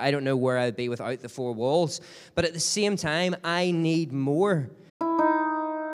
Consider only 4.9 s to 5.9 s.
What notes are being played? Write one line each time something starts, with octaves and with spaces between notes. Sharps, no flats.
E4
D#4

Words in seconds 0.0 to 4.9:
I don't know where I'd be without the four walls, but at the same time, I need more.